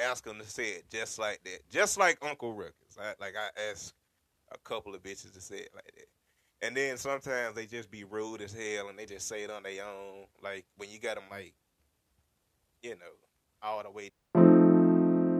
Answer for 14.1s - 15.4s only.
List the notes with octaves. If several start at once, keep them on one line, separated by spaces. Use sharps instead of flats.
F3 A3 C4 D#4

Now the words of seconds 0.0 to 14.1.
asked him to say it just like that, just like Uncle Ruckus. I, like I asked a couple of bitches to say it like that. And then sometimes they just be rude as hell and they just say it on their own. Like when you got them like, you know, all the way